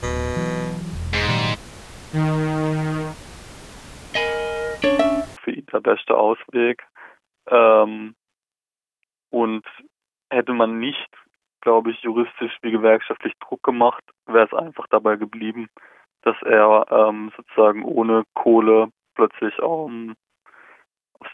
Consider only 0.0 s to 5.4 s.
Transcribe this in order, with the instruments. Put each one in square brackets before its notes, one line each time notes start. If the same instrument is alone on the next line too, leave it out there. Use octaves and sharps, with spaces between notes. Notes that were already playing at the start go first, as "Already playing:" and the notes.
[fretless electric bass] D1 [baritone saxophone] B2
[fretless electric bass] E3 F#3
E1
[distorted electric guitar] G#2 [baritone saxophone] G#3
[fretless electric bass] A#2 D#3 F#3 [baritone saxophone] G3
[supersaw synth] D#3
[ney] A#4 [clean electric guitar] D#5 G#5 B5
[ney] C#4 [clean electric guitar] D4 [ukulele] C#5
[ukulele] E5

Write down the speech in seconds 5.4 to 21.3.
für ihn der beste Ausweg. Ähm, und hätte man nicht, glaube ich, juristisch wie gewerkschaftlich Druck gemacht, wäre es einfach dabei geblieben, dass er ähm, sozusagen ohne Kohle plötzlich um, aufs